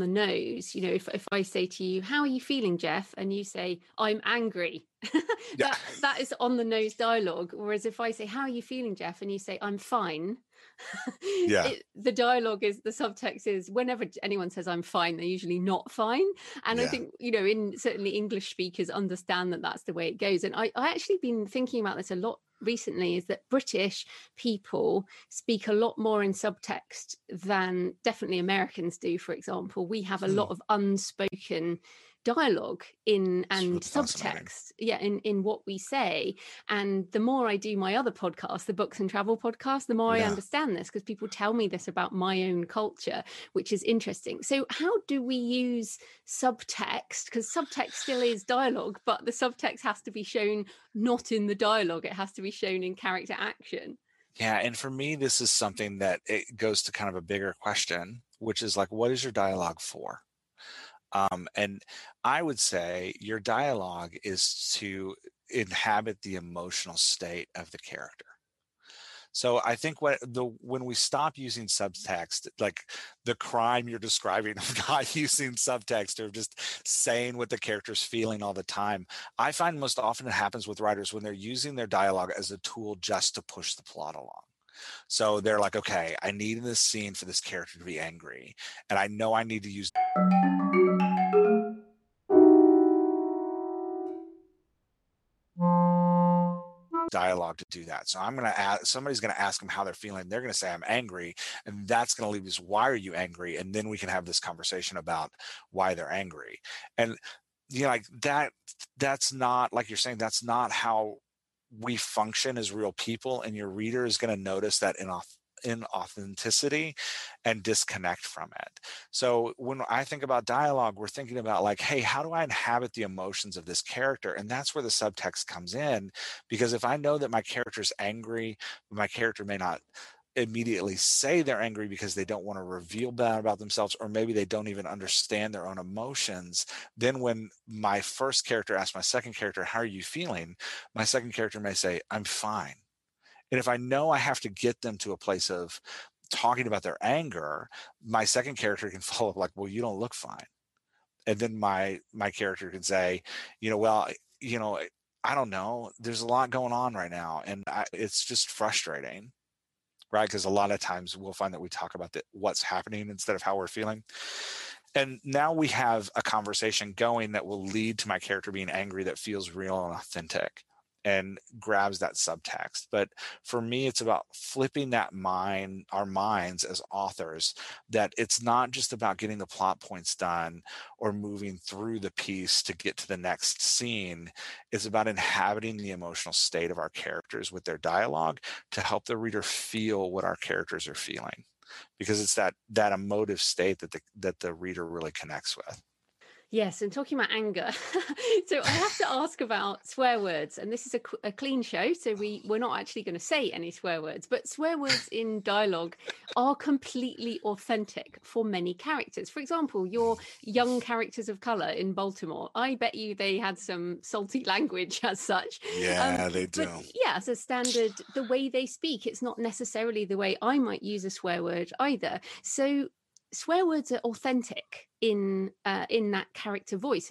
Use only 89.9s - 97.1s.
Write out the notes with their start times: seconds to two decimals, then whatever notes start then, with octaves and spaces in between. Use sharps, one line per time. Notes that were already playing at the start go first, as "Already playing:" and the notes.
89.95 F#5
90.16 F#3
90.31 G5
90.43 C#4
90.59 G3
90.73 F#4
90.87 F#3
91.00 G#5
91.17 F#5
91.33 G#4
91.45 A3
92.29 D#4 E4 F#4 G4
95.58 F3
96.93 E4